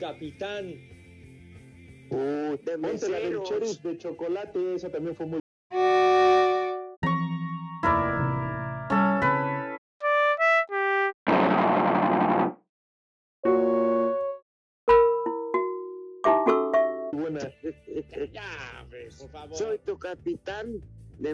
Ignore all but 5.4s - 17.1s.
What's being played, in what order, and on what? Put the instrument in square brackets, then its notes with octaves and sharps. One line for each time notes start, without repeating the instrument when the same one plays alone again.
[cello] F#4 D5
[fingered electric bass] E3 F3 C4 [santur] A#5 C#6
[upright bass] F1 D#2 [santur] E4 A#4 D5
[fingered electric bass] A1 C3
[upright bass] G3 [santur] C#4 A4
[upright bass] C#3 C4 [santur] B4
[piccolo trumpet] D5
E5
G4
[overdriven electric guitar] C2 F#2
[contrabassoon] A#2 [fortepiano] F#4 [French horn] C#5
[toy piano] A#4 B5 E6
E4
F#4
D#4 E4 G4 E5 D6
C#4 F#4 A4 C#6 E6
E5 C#6